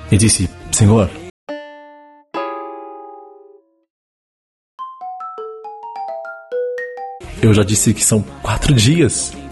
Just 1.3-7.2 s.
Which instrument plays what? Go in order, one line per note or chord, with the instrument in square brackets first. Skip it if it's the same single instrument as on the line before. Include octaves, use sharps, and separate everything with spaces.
[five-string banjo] D4
[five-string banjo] E4 F4 C#5 [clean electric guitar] G4 G#4
[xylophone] C6
F#5
E6
A4
G#5
A#5
G5
E5
F6
B4
A#6
G5